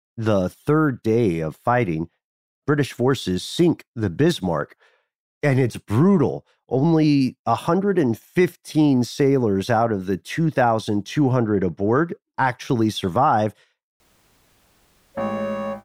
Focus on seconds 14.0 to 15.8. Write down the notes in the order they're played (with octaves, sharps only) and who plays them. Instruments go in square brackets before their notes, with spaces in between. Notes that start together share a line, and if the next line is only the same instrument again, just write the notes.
[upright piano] A1 [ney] G#3 [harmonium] C#5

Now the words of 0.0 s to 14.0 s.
the third day of fighting, British forces sink the Bismarck, and it's brutal. Only 115 sailors out of the 2,200 aboard actually survive,